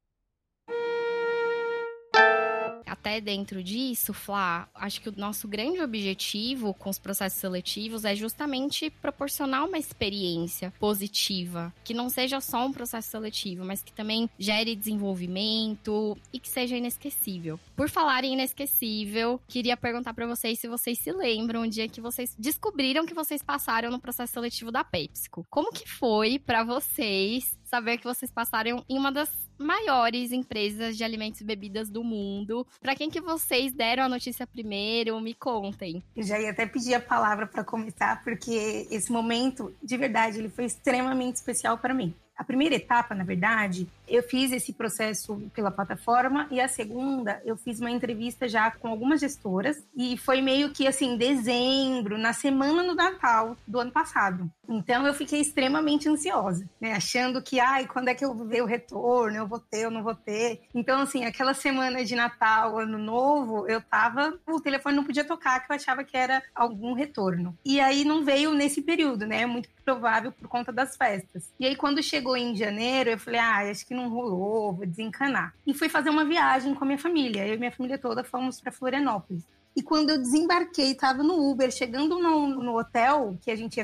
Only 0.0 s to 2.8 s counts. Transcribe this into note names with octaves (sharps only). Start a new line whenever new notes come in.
A#4
A#3 A4 E5 G5 A5